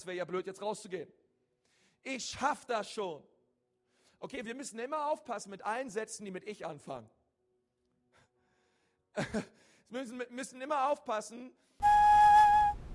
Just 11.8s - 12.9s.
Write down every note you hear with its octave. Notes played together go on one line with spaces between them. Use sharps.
G#5